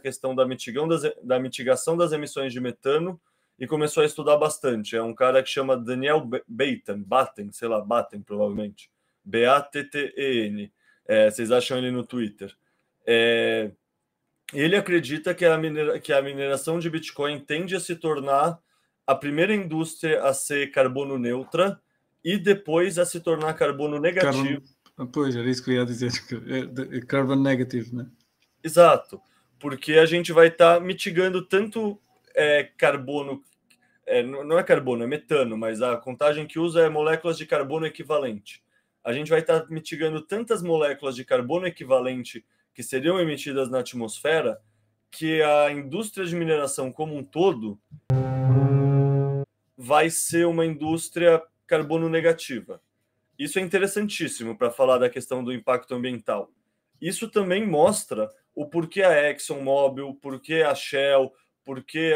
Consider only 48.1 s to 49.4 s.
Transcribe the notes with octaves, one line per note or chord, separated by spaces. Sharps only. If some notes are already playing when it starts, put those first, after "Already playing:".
Already playing: C3
C#3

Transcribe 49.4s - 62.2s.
vai ser uma indústria carbono negativa. Isso é interessantíssimo para falar da questão do impacto ambiental. Isso também mostra o porquê a ExxonMobil, porquê a Shell, porquê